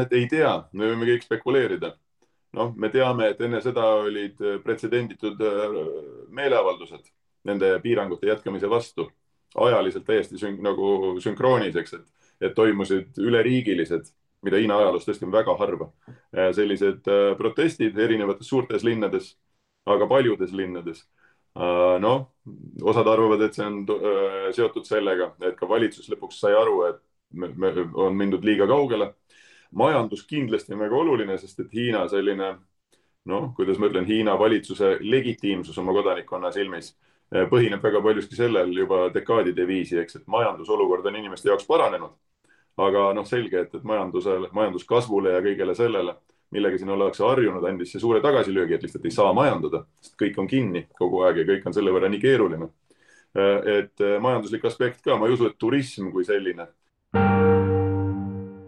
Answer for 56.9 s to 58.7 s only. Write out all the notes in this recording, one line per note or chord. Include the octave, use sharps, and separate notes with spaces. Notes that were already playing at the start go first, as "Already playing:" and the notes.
G2 A#4 G5